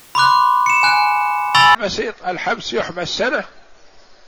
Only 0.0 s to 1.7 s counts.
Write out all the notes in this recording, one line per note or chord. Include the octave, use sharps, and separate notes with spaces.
B5 C6 D6 F#6
C#7 E7
G#5 F#6
G#5 B5 C#6 E6 A6 F#7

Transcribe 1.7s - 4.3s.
بسيط الحبس يحبس سنة